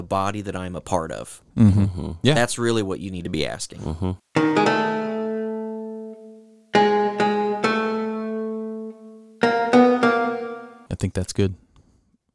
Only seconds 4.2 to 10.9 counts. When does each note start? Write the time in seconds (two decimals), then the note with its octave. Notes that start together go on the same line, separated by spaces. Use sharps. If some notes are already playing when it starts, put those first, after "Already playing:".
4.36 D#3
4.56 G#3
4.66 A3
6.75 G#3
7.20 G#3
7.64 A3
9.43 A#3
9.73 B3
10.03 A#3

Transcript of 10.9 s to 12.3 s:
I think that's good.